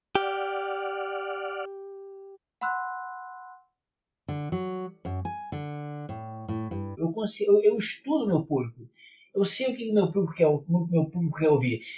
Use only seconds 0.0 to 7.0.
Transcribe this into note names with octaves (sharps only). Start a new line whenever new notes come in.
G4 D5 F#5 F6
F#5 B5 C6 E6 F#6
D3
F#3
F#2
G#5
D3
A2
A2
G2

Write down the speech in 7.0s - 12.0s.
Eu, consigo, eu, eu estudo meu público. Eu sei o que meu público quer, meu público quer ouvir.